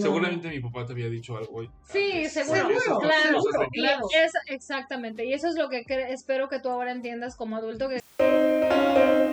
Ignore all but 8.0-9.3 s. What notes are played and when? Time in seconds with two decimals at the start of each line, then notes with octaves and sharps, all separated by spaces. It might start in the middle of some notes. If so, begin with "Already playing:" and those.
8.19 C4 D#4
8.62 D#4
8.70 C#4 F4
8.90 C#4
8.96 C4 D#4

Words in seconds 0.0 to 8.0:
Seguramente mi papá te había dicho algo hoy. Sí, antes. seguro, Seguro, claro. seguro, Y claro. es- exactamente, y eso es lo que espero que tú ahora entiendas como adulto, que